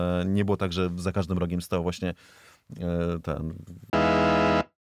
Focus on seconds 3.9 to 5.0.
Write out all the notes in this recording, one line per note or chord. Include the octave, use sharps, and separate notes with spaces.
E2 G#3 B3 D#4 E5 F5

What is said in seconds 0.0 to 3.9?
E, Nie było tak, że za każdym rogiem stał właśnie e, ten